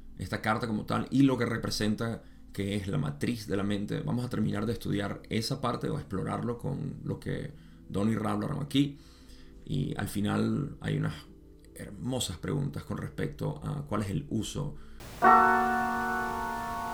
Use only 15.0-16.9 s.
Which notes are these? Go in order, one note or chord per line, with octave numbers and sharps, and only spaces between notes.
A#3 F#4 A4